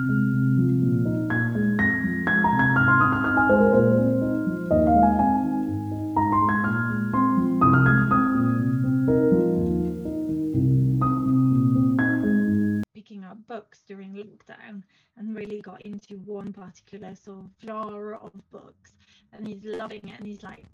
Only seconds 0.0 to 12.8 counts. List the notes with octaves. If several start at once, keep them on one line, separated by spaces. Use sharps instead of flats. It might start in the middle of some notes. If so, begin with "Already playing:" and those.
Already playing: C3 F6
G#3
C3
F3
A#2
D#4
A#2 G#6
G#3
F2 A#6
F3
G#3 G#6
A#5
C3
G#6
G#2 F6
C6
C4 D#6
F6
D#4 F6
G#5
G#3 C5
A#4
A#2 C5
C4
D#4
F3
D#2 D#5
F5
G#3
G#5
C4 G#5
D#3
G#2
D#4
G#2 A#5
C6
G#3
G#6
A#2 F6
G#3
C4 C6
F3
C2 D#6
F6
G#3 G#6
C4 D#6
A#2
C3
C4
D#4 A#4
F3
D#2
A#3
D#4
D#3
C2
D#3
C4 D#6
C3
A#2
C4
D#4 G#6
G#3
G#2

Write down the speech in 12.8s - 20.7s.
picking up books during lockdown and really got into one particular sort of genre of books. And he's loving it. And he's like,